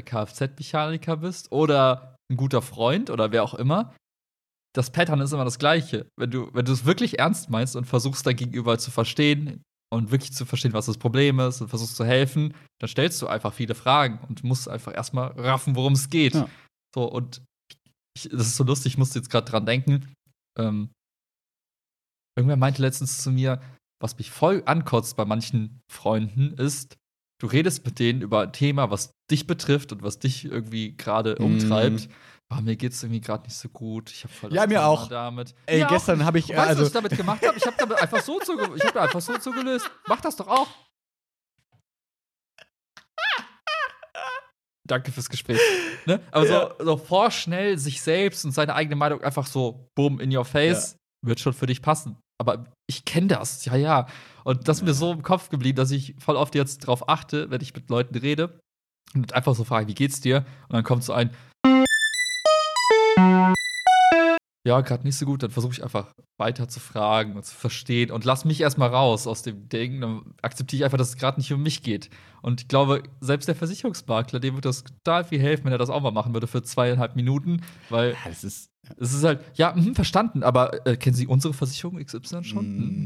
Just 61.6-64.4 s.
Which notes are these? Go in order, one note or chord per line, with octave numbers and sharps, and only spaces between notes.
C4
A6
B6
D#5
B5
A4
F#3
B6
F#5
E4